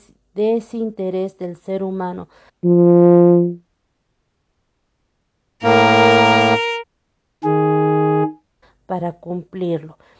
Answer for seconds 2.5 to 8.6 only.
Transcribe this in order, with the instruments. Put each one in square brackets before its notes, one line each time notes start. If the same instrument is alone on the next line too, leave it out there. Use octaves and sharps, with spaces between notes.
[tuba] F3
[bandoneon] A2 A#3 [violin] A#4
[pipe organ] D#3 G#4